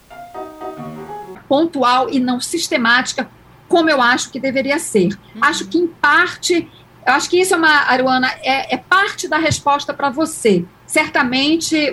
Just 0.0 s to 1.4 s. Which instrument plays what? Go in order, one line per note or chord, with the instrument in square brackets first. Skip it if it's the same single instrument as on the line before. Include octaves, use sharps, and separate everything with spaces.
[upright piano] F5
D#4
D#4
D#2
D#1
G#4
F#3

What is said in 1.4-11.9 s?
pontual e não sistemática, como eu acho que deveria ser. Uhum. Acho que, em parte, eu acho que isso é uma, Aruana, é, é parte da resposta para você. Certamente